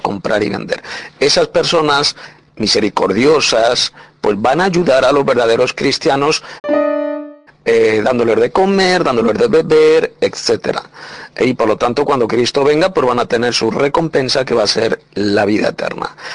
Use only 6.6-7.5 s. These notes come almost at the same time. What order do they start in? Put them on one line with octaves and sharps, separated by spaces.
D5 D4 D#5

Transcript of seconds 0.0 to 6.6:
comprar y vender. Esas personas misericordiosas pues van a ayudar a los verdaderos cristianos